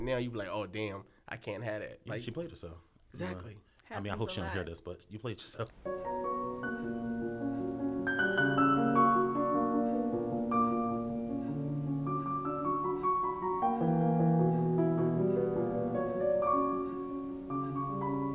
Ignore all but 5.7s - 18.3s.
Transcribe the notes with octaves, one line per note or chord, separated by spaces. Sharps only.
F#3 C#5
B3 A#5
B3 C#6
B2
A#3 F#6
A#2
A#3
A#2
C#4
F#3
C#4
F#3
G6
G3 F#6
C#3 F#6
C#4 E6
A#3
F#3 C#6
F#3
D4
A#3
D4
B3
A#2
A#2
A#3 D6
A#2
A#2
A#2
C#4
D3
D3
C#4
F#3 D6
F#3 D6
D4 E6
F#3 C#6
F#3 B5
F#3 C#6
F#3 B5
F#3 A#5
A#3 G5
E3
A#3
E3
B2
B2
E4
B2
G3
B3
A#2
B3
F#3 C#5
F#3
D5
F#3
D6
C#6
C#4
F#3
F#3
C#4
F#3
C#3 D6
C#3
C#6
G3
B5
C#4